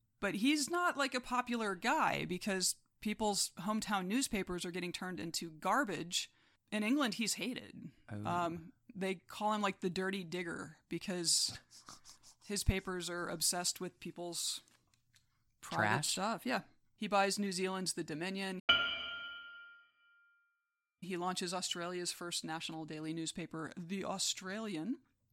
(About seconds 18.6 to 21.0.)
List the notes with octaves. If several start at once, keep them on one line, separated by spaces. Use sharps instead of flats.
F6 D7 F#7 G7